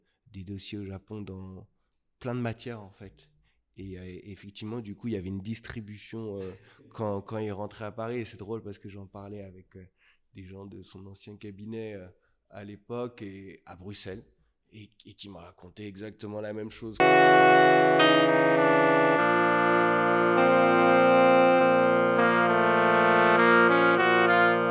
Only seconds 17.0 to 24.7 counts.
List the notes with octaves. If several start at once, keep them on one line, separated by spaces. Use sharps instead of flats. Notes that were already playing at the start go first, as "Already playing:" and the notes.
Already playing: C#3 E3 F#4
D#4
D#4
D4
A#2 F3
C4
A#2 F3
A#3
A3
A#3
C#4
A#2 F3 F#4
F4